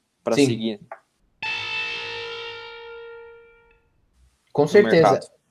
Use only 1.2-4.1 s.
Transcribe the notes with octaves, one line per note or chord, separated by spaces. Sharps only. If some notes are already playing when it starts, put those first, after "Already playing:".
A#4 A5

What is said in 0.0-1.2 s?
Para seguir.